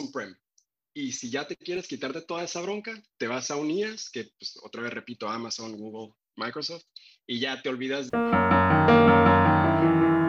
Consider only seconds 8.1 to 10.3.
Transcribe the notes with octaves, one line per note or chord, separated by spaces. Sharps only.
A#3
F#2
F#2
D#3
A#3
F#2
F#2
D#3
E4
E3
E3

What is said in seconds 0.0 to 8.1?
on-prem, y si ya te quieres quitar de toda esa bronca, te vas a un IaaS, que pues, otra vez repito, Amazon, Google, Microsoft, y ya te olvidas